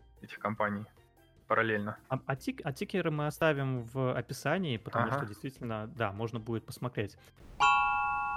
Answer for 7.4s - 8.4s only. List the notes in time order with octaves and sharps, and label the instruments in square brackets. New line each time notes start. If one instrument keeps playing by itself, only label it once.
[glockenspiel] G#5 B5 C#6 F6 E7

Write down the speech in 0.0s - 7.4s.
этих компаний? параллельно. А, а, тик, а тикеры мы оставим в описании, потому ага. что действительно, да, можно будет посмотреть.